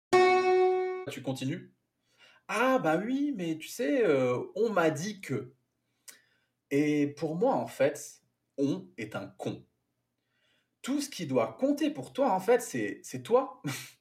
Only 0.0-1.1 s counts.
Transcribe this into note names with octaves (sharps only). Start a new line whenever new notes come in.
F#4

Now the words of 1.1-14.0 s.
tu continues? Ah, ben oui, mais tu sais, on m'a dit que. Et pour moi, en fait, on est un con tout ce qui doit compter pour toi, en fait, c'est toi.